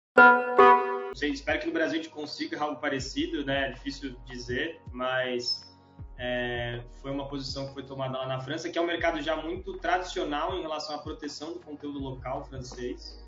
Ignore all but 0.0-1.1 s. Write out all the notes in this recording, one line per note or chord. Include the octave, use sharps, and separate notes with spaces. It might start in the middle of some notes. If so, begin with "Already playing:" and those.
B3 B4
B3 G4